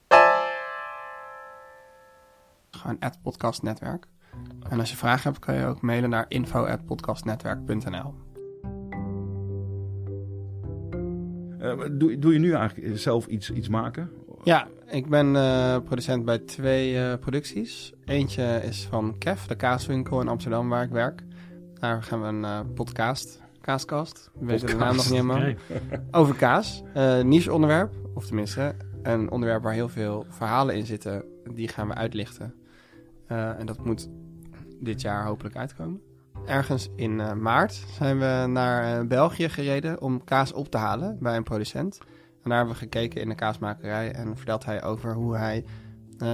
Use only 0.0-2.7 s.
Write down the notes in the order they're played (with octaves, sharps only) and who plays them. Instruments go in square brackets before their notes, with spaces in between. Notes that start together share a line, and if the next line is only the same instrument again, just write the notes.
[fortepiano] C5 D5 E5 G#5 A5